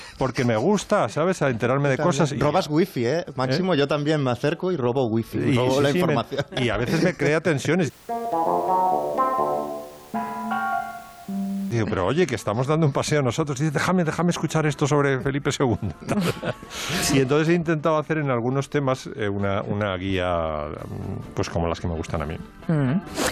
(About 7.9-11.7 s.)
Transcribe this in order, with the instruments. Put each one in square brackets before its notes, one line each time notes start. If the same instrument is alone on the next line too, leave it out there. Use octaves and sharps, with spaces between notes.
[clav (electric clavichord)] A#3
E3
F2
F#3
D2
C4
D2
[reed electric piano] A3 F5 G#5 B5
F#5 G5 C#6 F6
F5
G3